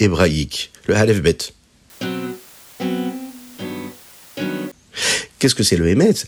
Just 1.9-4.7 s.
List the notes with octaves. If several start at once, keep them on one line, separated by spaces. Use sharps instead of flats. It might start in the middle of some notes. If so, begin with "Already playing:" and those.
B2 F#3 B3 C4
B2 F#3 B3 C4
G2 D#3 F#3 B3
G2 D#3 F#3 B3 C#4